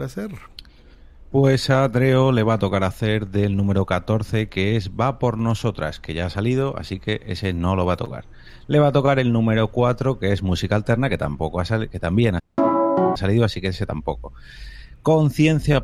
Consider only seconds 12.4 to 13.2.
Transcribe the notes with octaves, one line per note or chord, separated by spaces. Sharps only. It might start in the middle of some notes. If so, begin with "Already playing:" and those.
C#4 E4
F#3 F#4